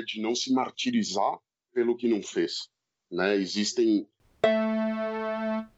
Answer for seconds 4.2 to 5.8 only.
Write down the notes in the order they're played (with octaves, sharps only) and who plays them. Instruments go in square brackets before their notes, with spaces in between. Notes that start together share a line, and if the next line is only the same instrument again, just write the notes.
[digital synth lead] A3 [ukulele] E5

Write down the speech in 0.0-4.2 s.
De não se martirizar pelo que não fez, né? Existem